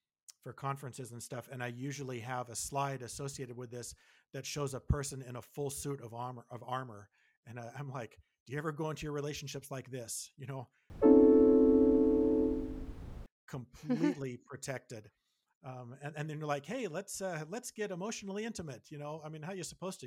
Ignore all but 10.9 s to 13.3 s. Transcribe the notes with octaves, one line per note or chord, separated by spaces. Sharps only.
C4 C#4 D#4 F4 A4 C#5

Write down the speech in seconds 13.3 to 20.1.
completely protected. Um, and, and then you're like, hey, let's uh, let's get emotionally intimate. You know, I mean, how are you supposed to?